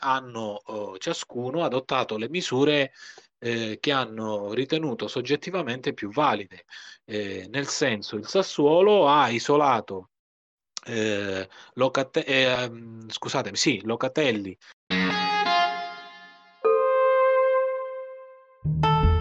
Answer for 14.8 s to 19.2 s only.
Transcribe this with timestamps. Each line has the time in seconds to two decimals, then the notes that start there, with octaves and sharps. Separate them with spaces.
14.91 F#2
15.10 G#4
15.46 F4
16.65 A4 C5
18.64 D#1 D2 D#3
18.83 A4
19.03 E2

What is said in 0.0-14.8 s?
hanno eh, ciascuno adottato le misure eh, che hanno ritenuto soggettivamente più valide. Eh, nel senso, il Sassuolo ha isolato eh, Locate- eh, scusatemi, sì, Locatelli